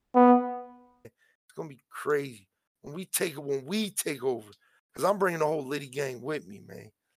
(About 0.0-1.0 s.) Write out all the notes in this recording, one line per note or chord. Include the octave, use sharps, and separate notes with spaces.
B3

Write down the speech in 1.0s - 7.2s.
It's gonna be crazy. When we take it, when we take over, because I'm bringing the whole Liddy gang with me, man.